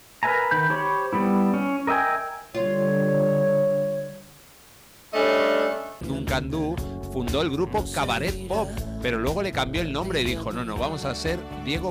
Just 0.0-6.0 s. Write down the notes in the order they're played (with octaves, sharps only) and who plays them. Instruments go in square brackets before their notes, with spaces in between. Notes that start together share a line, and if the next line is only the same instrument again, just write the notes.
[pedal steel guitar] A#4 B4 E5 G#5 A#5
D#3 B5 G6
G4 C5 C#5 B5 C#6
G3 B3 E4
C#4
A#4 D#5 E5 G5 G#5
[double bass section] D3 G3 [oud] F4 [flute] C#5
[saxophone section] G3 A3 C#4 D4 D#5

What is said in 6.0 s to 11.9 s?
Duncan Du, fundó el grupo Cabaret Pop, pero luego le cambió el nombre y dijo, no, no, vamos a ser Diego